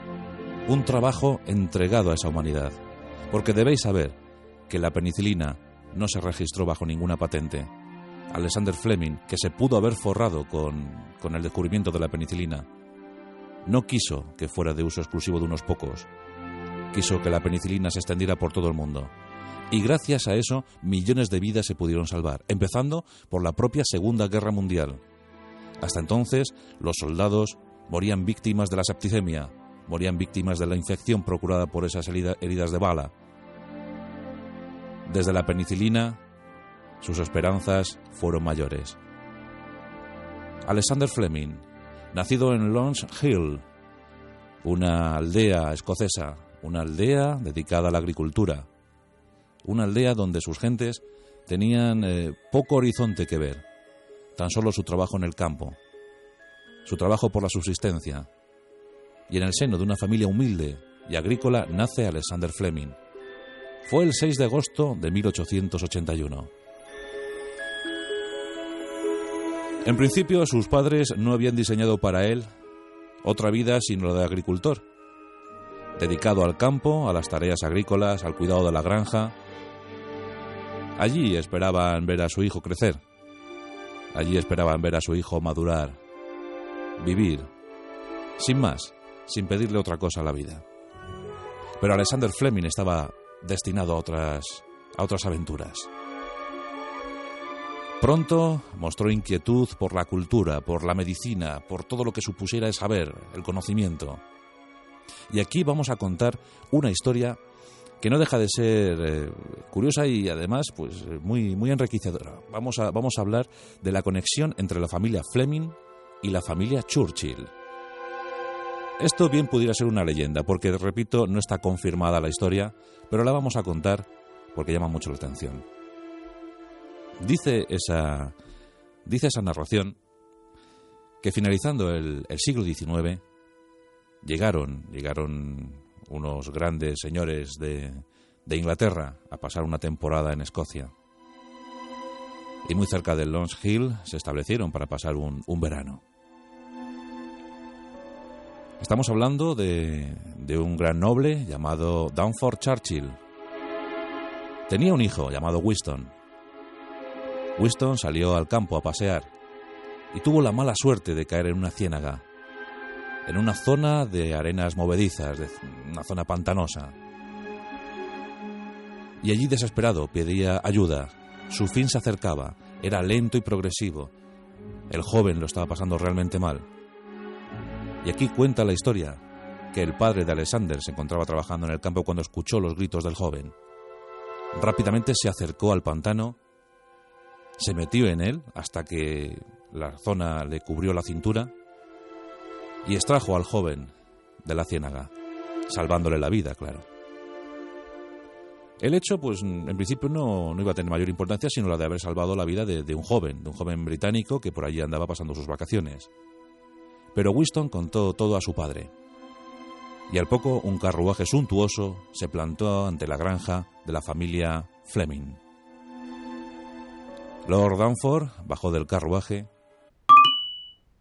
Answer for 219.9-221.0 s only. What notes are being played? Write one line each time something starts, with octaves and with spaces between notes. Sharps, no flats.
D6
D#7
F#7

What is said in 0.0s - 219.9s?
Un trabajo entregado a esa humanidad. Porque debéis saber que la penicilina no se registró bajo ninguna patente. Alexander Fleming, que se pudo haber forrado con, con el descubrimiento de la penicilina, no quiso que fuera de uso exclusivo de unos pocos. Quiso que la penicilina se extendiera por todo el mundo. Y gracias a eso, millones de vidas se pudieron salvar, empezando por la propia Segunda Guerra Mundial. Hasta entonces, los soldados morían víctimas de la septicemia, morían víctimas de la infección procurada por esas heridas de bala. Desde la penicilina, sus esperanzas fueron mayores. Alexander Fleming, nacido en Lons Hill, una aldea escocesa, una aldea dedicada a la agricultura, una aldea donde sus gentes tenían eh, poco horizonte que ver, tan solo su trabajo en el campo, su trabajo por la subsistencia. Y en el seno de una familia humilde y agrícola nace Alexander Fleming. Fue el 6 de agosto de 1881. En principio, sus padres no habían diseñado para él otra vida sino la de agricultor, dedicado al campo, a las tareas agrícolas, al cuidado de la granja. Allí esperaban ver a su hijo crecer. Allí esperaban ver a su hijo madurar, vivir, sin más, sin pedirle otra cosa a la vida. Pero Alexander Fleming estaba destinado a otras, a otras aventuras. Pronto mostró inquietud por la cultura, por la medicina, por todo lo que supusiera el saber, el conocimiento. Y aquí vamos a contar una historia que no deja de ser eh, curiosa y además pues muy, muy enriquecedora. Vamos a, vamos a hablar de la conexión entre la familia Fleming y la familia Churchill. Esto bien pudiera ser una leyenda, porque repito, no está confirmada la historia, pero la vamos a contar porque llama mucho la atención. Dice esa, dice esa narración que finalizando el, el siglo XIX llegaron, llegaron unos grandes señores de, de Inglaterra a pasar una temporada en Escocia. Y muy cerca de Lons Hill se establecieron para pasar un, un verano. Estamos hablando de, de, un gran noble llamado Downford Churchill. Tenía un hijo llamado Winston. Winston salió al campo a pasear y tuvo la mala suerte de caer en una ciénaga, en una zona de arenas movedizas, de una zona pantanosa. Y allí desesperado pedía ayuda. Su fin se acercaba, era lento y progresivo. El joven lo estaba pasando realmente mal. Y aquí cuenta la historia que el padre de Alexander se encontraba trabajando en el campo cuando escuchó los gritos del joven. Rápidamente se acercó al pantano, se metió en él hasta que la zona le cubrió la cintura y extrajo al joven de la ciénaga, salvándole la vida, claro. El hecho, pues en principio no, no, iba a tener mayor importancia, sino la de haber salvado la vida de, un joven, de un joven británico que por allí andaba pasando sus vacaciones. Pero Winston contó todo a su padre. Y al poco un carruaje suntuoso se plantó ante la granja de la familia Fleming. Lord Danford bajó del carruaje,